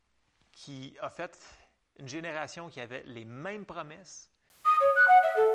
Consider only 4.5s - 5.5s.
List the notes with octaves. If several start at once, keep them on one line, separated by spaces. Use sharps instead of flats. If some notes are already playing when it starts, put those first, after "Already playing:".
D#6
C#5
F#6
F#5
E5
A4